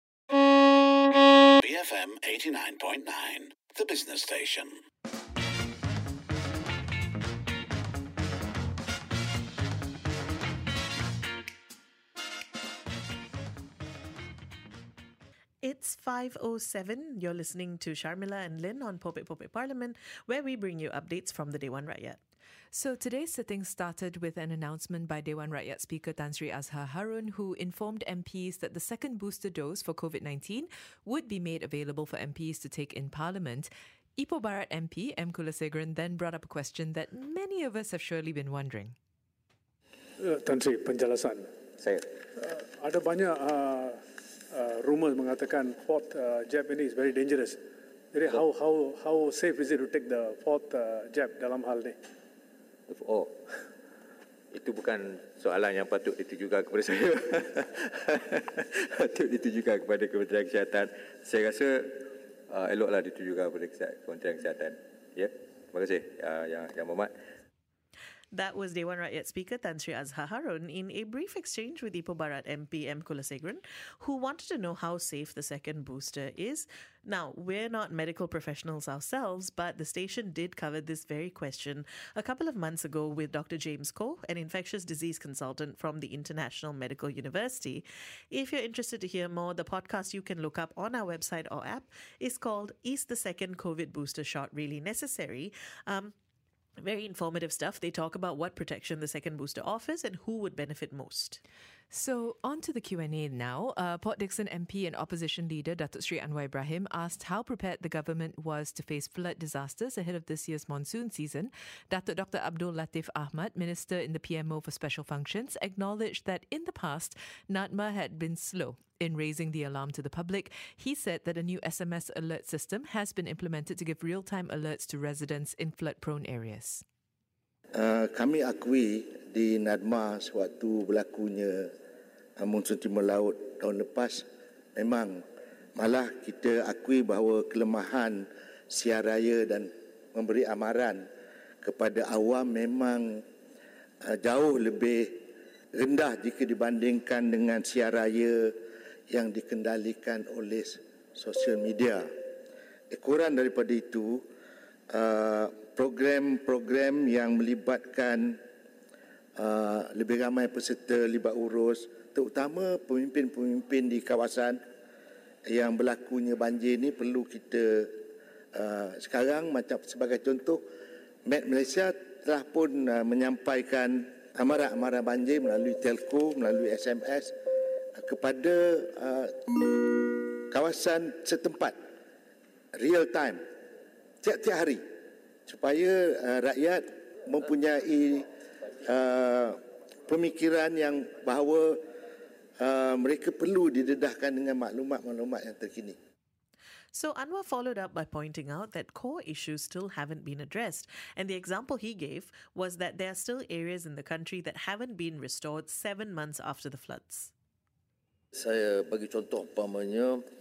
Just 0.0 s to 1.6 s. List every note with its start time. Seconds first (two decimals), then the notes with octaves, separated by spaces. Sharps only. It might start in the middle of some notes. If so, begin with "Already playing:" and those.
0.31 C#4
1.13 C#4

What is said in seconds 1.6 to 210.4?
BFM 89.9, the business station. It's 5.07. You're listening to Sharmila and Lynn on Popek Popek Parliament, where we bring you updates from the Dewan Rakyat. So today's sitting started with an announcement by Dewan Rakyat Speaker Tan Sri Azhar Harun, who informed MPs that the second booster dose for COVID 19 would be made available for MPs to take in Parliament. Ipoh Barat MP M. Kulasegran then brought up a question that many of us have surely been wondering. Uh, Tan Sri, penjelasan. Saya. Uh, ada banyak uh, uh, rumors mengatakan fourth uh, jab ini is very dangerous. Jadi how how how safe is it to take the fourth uh, jab dalam hal ni? Oh, itu bukan soalan yang patut ditujukan kepada saya. patut ditujukan kepada Kementerian Kesihatan. Saya rasa uh, eloklah ditujukan kepada Kementerian Kesihatan. Ya, terima kasih uh, yang yang berhormat. That was Dewan Rakyat Speaker Tan Sri Azhar Harun in a brief exchange with Ipoh Barat MP M. Kulasegran, who wanted to know how safe the second booster is. Now, we're not medical professionals ourselves, but the station did cover this very question a couple of months ago with Dr. James Koh, an infectious disease consultant from the International Medical University. If you're interested to hear more, the podcast you can look up on our website or app is called Is the Second COVID Booster Shot Really Necessary? Um, very informative stuff. They talk about what protection the second booster offers and who would benefit most. So on to the Q&A now. Uh, Port Dickson MP and opposition leader Datuk Sri Anwar Ibrahim asked how prepared the government was to face flood disasters ahead of this year's monsoon season. Datuk Dr. Abdul Latif Ahmad, Minister in the PMO for Special Functions, acknowledged that in the past, NADMA had been slow in raising the alarm to the public. He said that a new SMS alert system has been implemented to give real-time alerts to residents in flood-prone areas. Uh, kami akui di Nadma sewaktu berlakunya monsun timur laut tahun lepas memang malah kita akui bahawa kelemahan siar raya dan memberi amaran kepada awam memang uh, jauh lebih rendah jika dibandingkan dengan siar raya yang dikendalikan oleh sosial media. Kurang daripada itu, uh, program-program yang melibatkan uh, lebih ramai peserta libat urus, terutama pemimpin-pemimpin di kawasan yang berlakunya banjir ini perlu kita uh, sekarang macam sebagai contoh, Met Malaysia telah pun uh, menyampaikan amaran-amaran banjir melalui telco, melalui SMS uh, kepada uh, kawasan setempat real time tiap-tiap hari supaya uh, rakyat mempunyai uh, pemikiran yang bahawa uh, mereka perlu didedahkan dengan maklumat-maklumat yang terkini. So Anwar followed up by pointing out that core issues still haven't been addressed. And the example he gave was that there are still areas in the country that haven't been restored seven months after the floods. Saya bagi contoh umpamanya